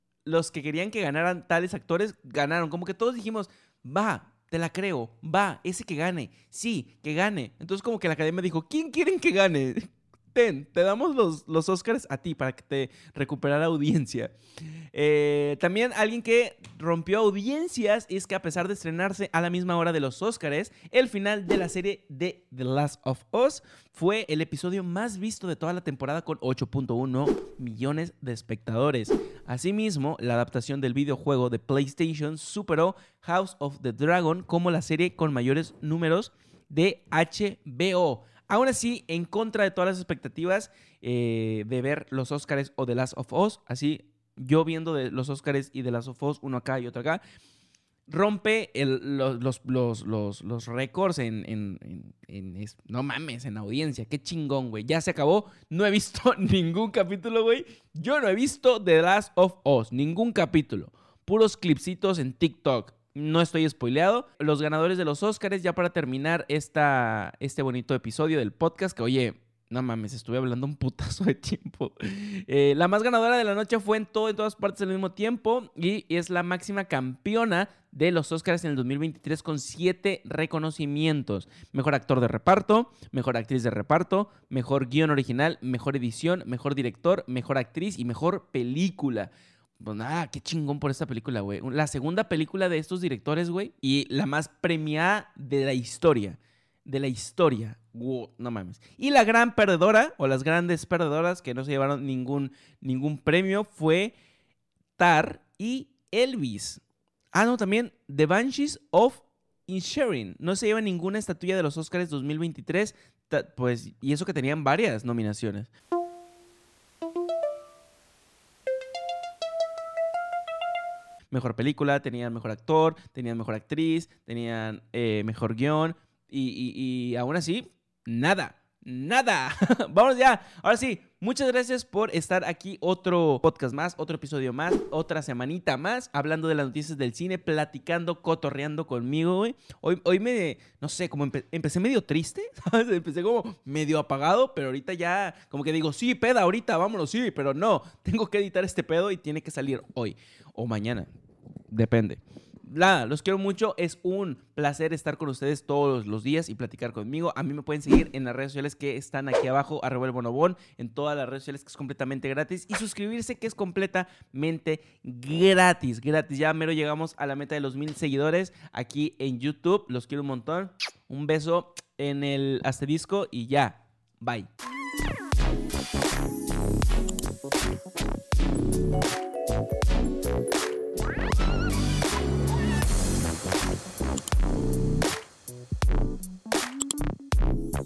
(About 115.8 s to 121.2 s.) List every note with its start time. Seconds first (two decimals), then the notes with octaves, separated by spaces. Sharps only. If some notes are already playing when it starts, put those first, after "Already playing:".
115.92 F4
117.02 E4
117.16 F4
117.29 E5
117.43 D5
118.67 C5
118.81 C5
118.95 F5
119.09 F5
119.23 F5
119.42 E5
119.60 E5
119.78 E5
119.97 E5
120.14 F5
120.33 F5
120.48 E5
120.61 F5
120.75 F5